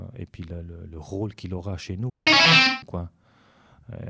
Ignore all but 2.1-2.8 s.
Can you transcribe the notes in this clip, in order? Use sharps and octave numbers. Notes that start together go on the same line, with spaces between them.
D#4
C#4
E4
E3
C4